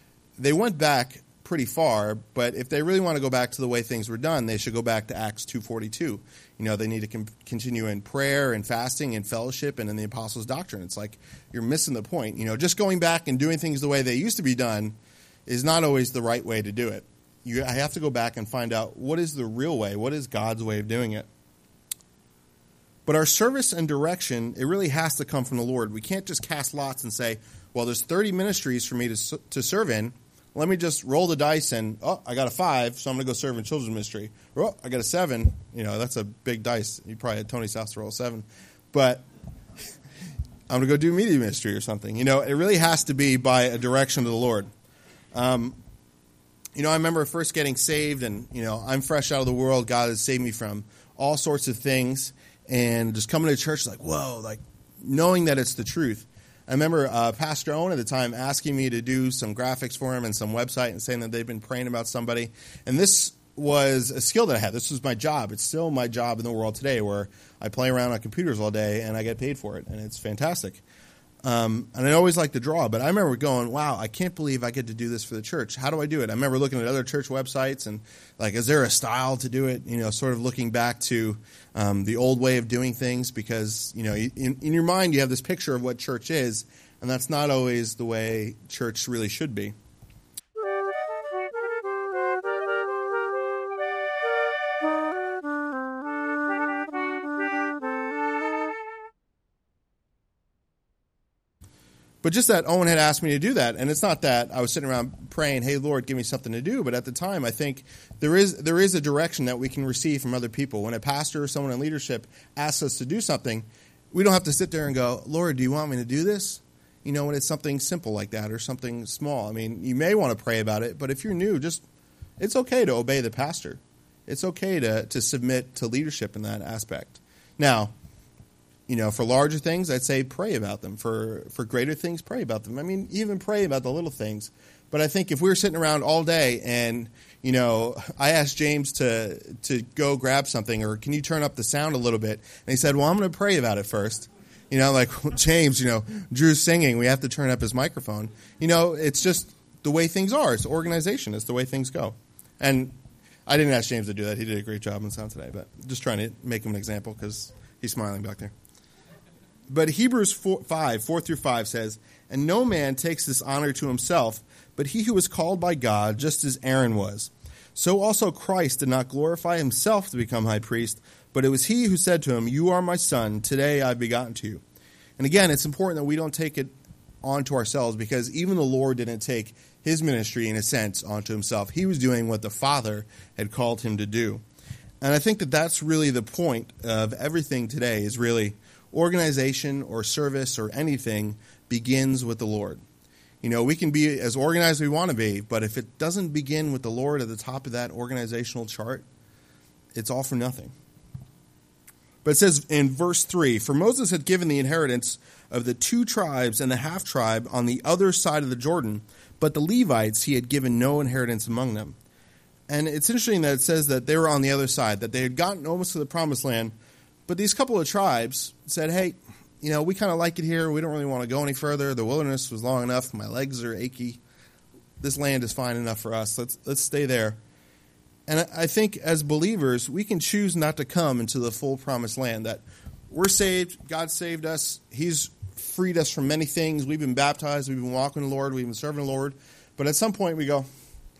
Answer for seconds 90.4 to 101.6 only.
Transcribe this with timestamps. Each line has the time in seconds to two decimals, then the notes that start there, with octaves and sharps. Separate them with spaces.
90.56 A4
90.62 G4 D5 F#5
90.85 D5 F#5
90.94 D#5
91.08 A4
91.23 D5
91.30 F#4
91.52 A4 A#4
91.61 G4
91.69 A4
91.83 G4 C5
92.12 F#4 C5
92.43 G4 A#4 D5
92.59 D#5
92.65 A#4 D5
92.88 C5
93.10 A#4
93.32 C5
93.69 G5
93.77 D5 F#5
94.23 A#4
94.81 D#4
95.12 F#4
95.42 D4
95.72 C4
96.02 D4 A4
96.46 G4
96.57 A4
96.67 G4
96.87 D#4
96.91 D4 F#4
97.22 D4
97.37 G4
97.51 D4
97.81 C4 A4
98.11 D4
98.41 D#4